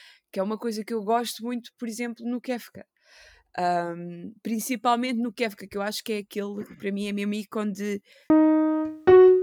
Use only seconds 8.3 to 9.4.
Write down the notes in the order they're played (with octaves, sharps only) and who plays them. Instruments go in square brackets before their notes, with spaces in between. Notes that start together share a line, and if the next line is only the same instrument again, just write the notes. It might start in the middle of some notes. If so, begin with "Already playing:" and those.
Already playing: [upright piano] D#4
F#4